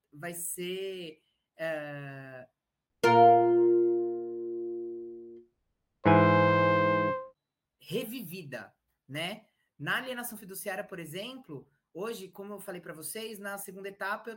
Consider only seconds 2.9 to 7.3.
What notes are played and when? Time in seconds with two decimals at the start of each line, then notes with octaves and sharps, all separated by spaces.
3.04 A#2 F4 A#4
6.06 G#2 E3 C5 G#5